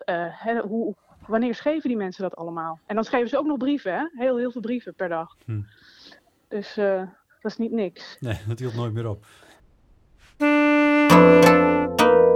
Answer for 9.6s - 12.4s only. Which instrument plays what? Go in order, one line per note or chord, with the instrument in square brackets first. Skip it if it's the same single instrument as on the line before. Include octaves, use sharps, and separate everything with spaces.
[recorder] D4
[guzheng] F2 B3 E4
F3 A4
A#3 D#4 B4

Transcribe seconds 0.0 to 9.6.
Hè, hoe, wanneer schreven die mensen dat allemaal? En dan schreven ze ook nog brieven, hè? Heel, heel veel brieven per dag. Hm. Dus eh, dat is niet niks. Nee, dat hield nooit meer op.